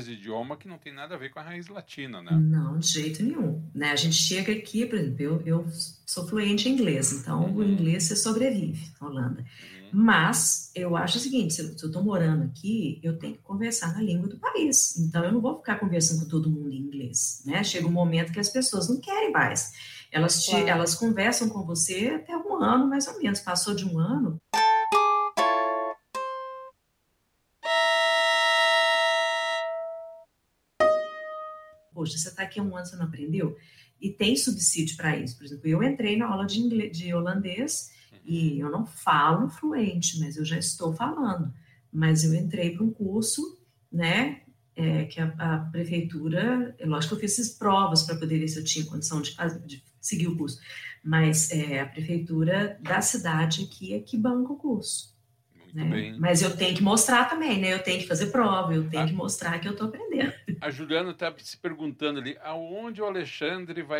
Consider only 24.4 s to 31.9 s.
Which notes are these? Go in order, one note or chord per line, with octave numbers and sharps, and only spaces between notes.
A4 G5 A5
G#4 D6
E4 F4 A4 C#5
C5
E5 A#5
D#5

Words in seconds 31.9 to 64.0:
poxa, você está aqui há um ano, você não aprendeu? E tem subsídio para isso. Por exemplo, eu entrei na aula de, inglês, de holandês e eu não falo fluente, mas eu já estou falando. Mas eu entrei para um curso, né, é, que a, a, prefeitura, é lógico que eu fiz provas para poder ver se eu tinha condição de, fazer, de seguir o curso, mas é, a prefeitura da cidade aqui é que banca o curso. Né? Mas eu tenho que mostrar também, né? Eu tenho que fazer prova, eu tenho a... que mostrar que eu estou aprendendo. A Juliana está se perguntando ali, aonde o Alexandre vai